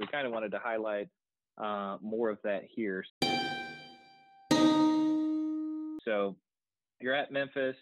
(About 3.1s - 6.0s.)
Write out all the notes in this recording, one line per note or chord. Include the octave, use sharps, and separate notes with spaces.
G5
D#4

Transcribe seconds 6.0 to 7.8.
So you're at Memphis.